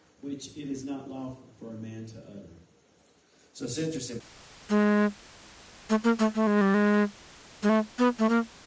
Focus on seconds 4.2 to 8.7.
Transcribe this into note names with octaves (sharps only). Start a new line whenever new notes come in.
G#3
A3
A#3
A3
A3
G#3
G3
G#3
G#3
A3
B3
A3
A#3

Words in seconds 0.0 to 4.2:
which it is not lawful for a man to utter. So it's interesting.